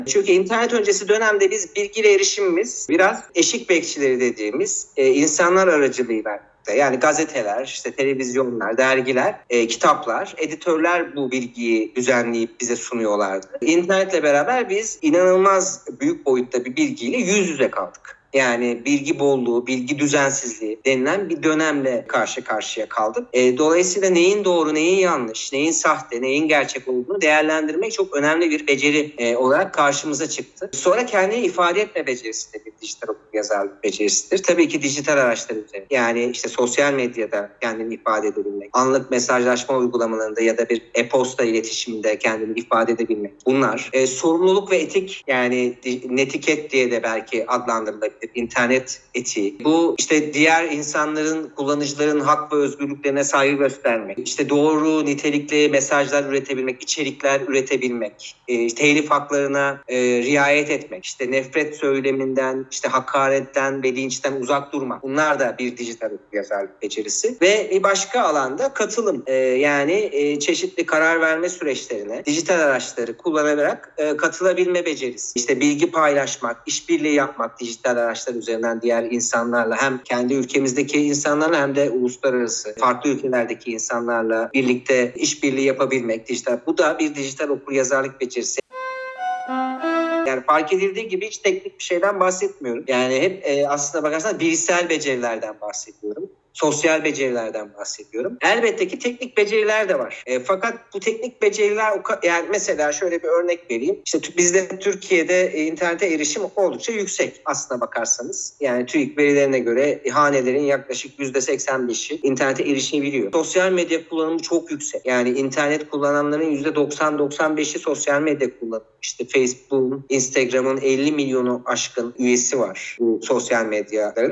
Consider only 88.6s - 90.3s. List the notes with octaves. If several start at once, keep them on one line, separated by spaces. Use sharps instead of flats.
C5
F#5
C4
E4